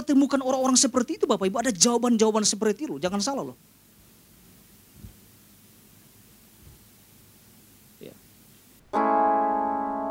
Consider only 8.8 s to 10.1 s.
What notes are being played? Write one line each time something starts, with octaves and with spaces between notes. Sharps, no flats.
G#3 A3 C#4 E4